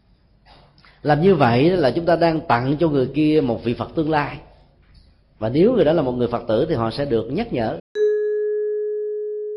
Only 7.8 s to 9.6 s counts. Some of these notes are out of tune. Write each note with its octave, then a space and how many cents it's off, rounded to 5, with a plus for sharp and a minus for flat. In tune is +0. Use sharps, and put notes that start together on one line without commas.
G#4 +25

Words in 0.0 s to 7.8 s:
Làm như vậy là chúng ta đang tặng cho người kia một vị phật tương lai. Và nếu người đó là một người phật tử thì họ sẽ được nhắc nhở